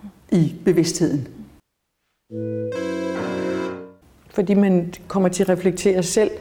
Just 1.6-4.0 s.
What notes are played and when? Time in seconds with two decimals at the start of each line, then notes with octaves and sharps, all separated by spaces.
2.31 A2 B4
2.72 F#2 E4 C5
3.15 B1 G2 F#3 A#4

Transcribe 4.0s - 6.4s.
Fordi man kommer til at reflektere selv.